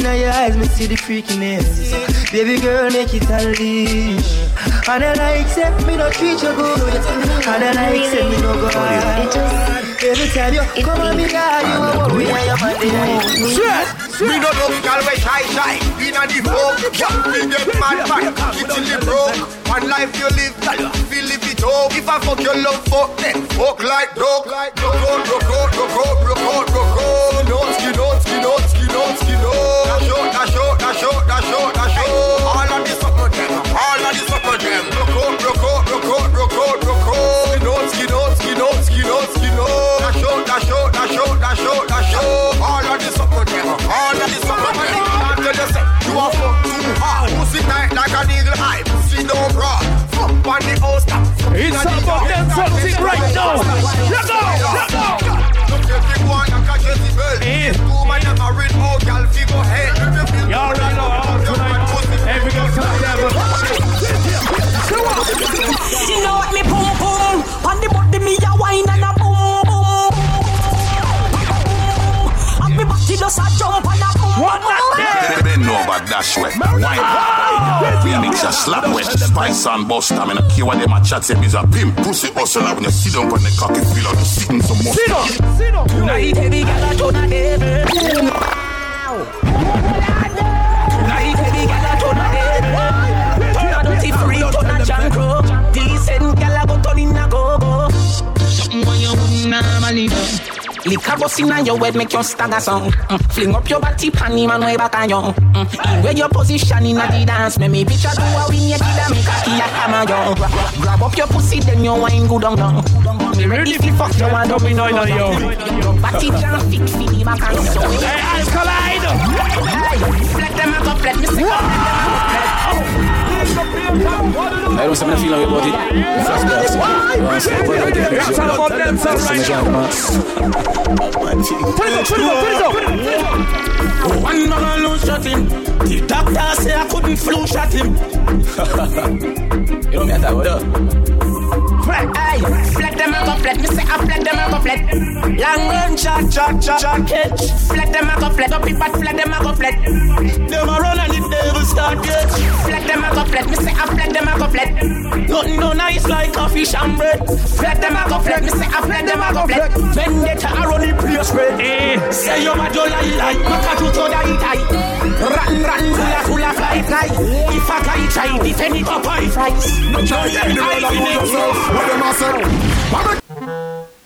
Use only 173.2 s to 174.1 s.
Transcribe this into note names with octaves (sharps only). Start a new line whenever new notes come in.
D#3
D3
C4
E3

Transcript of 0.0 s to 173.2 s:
at your eyes, me see the freakiness. Baby girl, make it unleash. And I like say me no treat you good. And I like say me no go hard. Every time you come on me, girl, you a worry and your body. Me no look girl we shy shy Inna the folk Yeah, me get mad mad It's in the broke One life you live Feel live it up If I fuck your love fuck Then fuck like dog. Rock rock out, rock out, rock out, rock out Skin out, skin out, skin out, skin out Dash out, dash out, dash out, dash out, dash out. All of this up on them. All of this up on them. Rock out, rock out, rock out, rock out, rock out out, skin out, skin out Dash out, dash out, dash out, dash out, dash out. All of this up on them. All of this up on them. Can't tell you You are fuck too hard. Pussy tight like an eagle eye Pussy don't broad Fuck on the house top It's about them something right now. Let go, let go. Y'all right now, all tonight. Every girl come together. You know what me boom boom On the body me a wine and a boom boom And me body just a jump and a boom What that there? Bend over, dash wet, wine Phoenix a slap wet, spice and buster Me no care what them a chat, say me's a pimp Pussy hustler, when you sit down on the cocky Feel like you sitting some more Sit up, sit up. Tonight heavy gal a turn a devil Tonight heavy gal a turn a devil Turn a dirty freak, turn a jankro Decent gal a go turn in a go-go Something when you wouldn't normally do Liquor bust inna your head make you stagger song. Mm. Fling up your body pan him and way back on you. Mm. Where your position inna the dance, make me picture do a win you kid a make a key a hammer you. Gra- Grab up your pussy then you wine good on down. Me ready fi fuck you and Don't be no, no, yo. Your body jam fit fi the back and so. Hey, Alkaline. Flat them up, flat me say. Up, put it up, put it up. One man lose shot him. The doctor say I couldn't flu shot him. You know me at that, what? Hey, flat them up, flat me say I flat them up, flat. Long run shot, shot, shot, shot, catch. Flat them up, flat up, it flat them flat. Them a run and the devil start get. Flat them a go flat. Me say a flat them a go flat. Nothing no nice like a fish and bread. Flat them a go flat. Me say a flat them a go flat. Vendetta a run the place spread. Eh. Say you mad you lie lie. Maka to die die. Rotten rotten full of fly fly. If a guy try defend it up I fries. No try them I finish. What them a say? I make